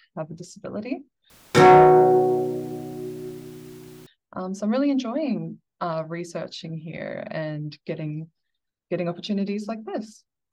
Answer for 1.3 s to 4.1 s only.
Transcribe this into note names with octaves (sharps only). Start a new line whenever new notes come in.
B2 D#3 F#3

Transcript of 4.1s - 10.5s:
Um, so I'm really enjoying uh, researching here and getting getting opportunities like this.